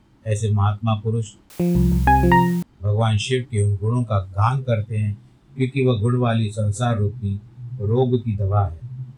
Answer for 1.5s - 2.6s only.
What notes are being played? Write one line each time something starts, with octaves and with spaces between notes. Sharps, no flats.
F3
C2
C2
C3 G#5
F3
A#5